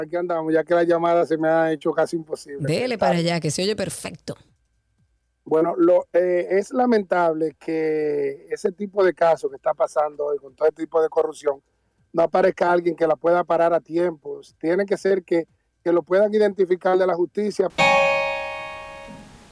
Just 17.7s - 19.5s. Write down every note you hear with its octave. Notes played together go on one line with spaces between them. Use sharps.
D#4 C#5 G5 G#5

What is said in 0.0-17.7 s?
aquí andamos, ya que la llamada se me ha hecho casi imposible. Dele para allá, que se oye perfecto. Bueno, lo, eh, es lamentable que ese tipo de casos que está pasando hoy con todo este tipo de corrupción no aparezca alguien que la pueda parar a tiempo. Tiene que ser que, que lo puedan identificar de la justicia